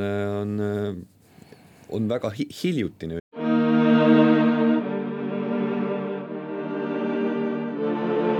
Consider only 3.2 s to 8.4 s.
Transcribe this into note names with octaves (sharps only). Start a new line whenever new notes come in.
D#3 A#3 D#4
D3 G3 A#3
D#3 G3 A#3 D4 G4
D3 F3 A3 D4 A4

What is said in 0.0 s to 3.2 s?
eh, on, eh, on väga hiljutine,